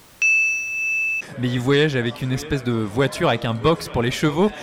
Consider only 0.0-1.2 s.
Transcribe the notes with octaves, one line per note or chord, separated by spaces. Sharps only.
E7